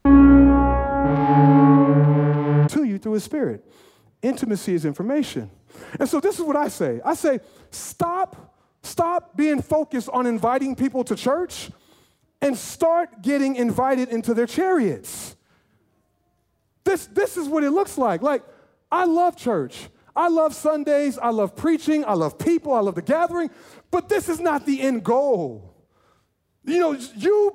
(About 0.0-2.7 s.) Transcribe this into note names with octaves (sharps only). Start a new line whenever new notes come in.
B1 C#4
D3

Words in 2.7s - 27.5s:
to you through His Spirit. Intimacy is information. And so, this is what I say I say, stop Stop being focused on inviting people to church and start getting invited into their chariots. This, this is what it looks like. Like, I love church. I love Sundays. I love preaching. I love people. I love the gathering. But this is not the end goal. You know, you